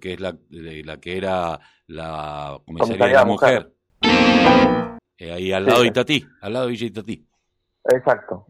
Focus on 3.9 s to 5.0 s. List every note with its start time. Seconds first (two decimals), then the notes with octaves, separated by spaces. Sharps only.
4.04 B1 A#3 C4 A4
4.45 A#1 B4 G5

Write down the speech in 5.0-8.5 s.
eh, ahí al lado de Itatí, al lado de Villa Itatí. Exacto,